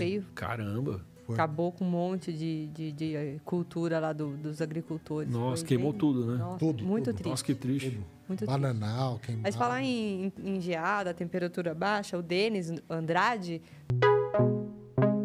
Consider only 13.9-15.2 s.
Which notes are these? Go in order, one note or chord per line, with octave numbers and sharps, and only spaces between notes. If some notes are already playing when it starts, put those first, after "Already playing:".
Already playing: B2
G#4 B4
B2 G#3
C3 G#3